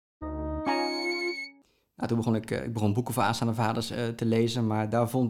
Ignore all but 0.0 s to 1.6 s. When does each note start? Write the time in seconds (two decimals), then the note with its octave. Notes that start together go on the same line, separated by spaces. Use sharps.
0.22 D2 D#4
0.67 C#4 F4 G#5 A#5 C#7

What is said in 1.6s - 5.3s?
Nou, toen begon ik, ik begon boeken voor aanstaande vaders te lezen, maar daar vond